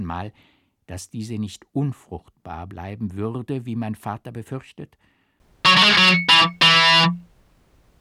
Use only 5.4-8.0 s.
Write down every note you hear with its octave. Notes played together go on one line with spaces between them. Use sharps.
F#3
F#3
G#3
F#3
E3
E3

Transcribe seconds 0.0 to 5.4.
Mal, dass diese nicht unfruchtbar bleiben würde, wie mein Vater befürchtet,